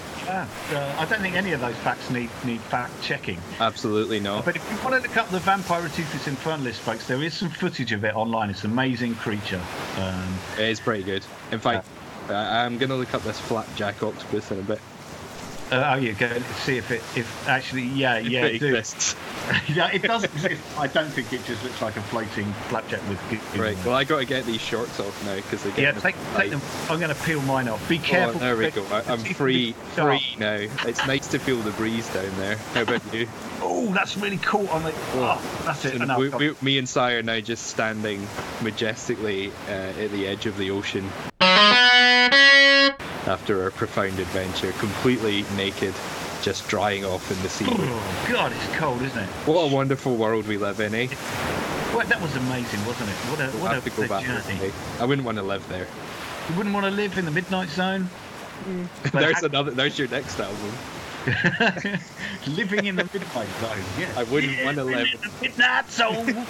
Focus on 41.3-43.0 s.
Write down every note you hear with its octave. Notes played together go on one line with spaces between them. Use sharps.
F#3
G#3
B3
C#4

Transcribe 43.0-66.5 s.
after our profound adventure, completely naked, just drying off in the sea. Oh, God, it's cold, isn't it? What a wonderful world we live in, eh? Well, that was amazing, wasn't it? What a, what have a, to go back. journey. I wouldn't want to live there. You wouldn't want to live in the midnight zone. But there's ha- another. There's your next album. living in the midnight zone. Yeah. I wouldn't Yeah, wanna live- in the midnight zone.